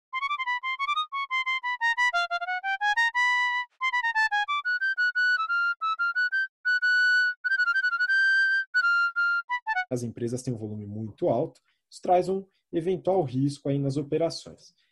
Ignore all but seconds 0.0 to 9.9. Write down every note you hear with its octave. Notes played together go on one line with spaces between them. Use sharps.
C6
C#6
D6
C6
B5
C6
C#6
D6
D#6
C#6
C6
C6
B5
A#5
B5
F5
F5
F5
F#5
G5
G#5
A#5
B5
C6
B5
A#5
A5
G#5
D6
F#6
G6
F#6
F#6
E6
F6
E6
F6
F#6
G6
F#6
F#6
F#6
G6
F#6
F6
G6
F#6
F6
F#6
G6
F#6
F6
F6
B5
A5
F#5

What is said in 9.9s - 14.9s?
as empresas têm um volume muito alto, isso traz um eventual risco aí nas operações.